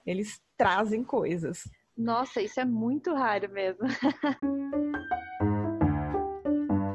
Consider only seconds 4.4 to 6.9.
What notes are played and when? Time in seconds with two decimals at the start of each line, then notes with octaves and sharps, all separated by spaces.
4.42 C#4
4.73 D4
4.94 G6
5.11 F#5
5.40 G#2
5.64 E4
5.81 D2
6.14 G4
6.45 D4
6.69 G2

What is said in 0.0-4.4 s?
eles trazem coisas. Nossa, isso é muito raro mesmo.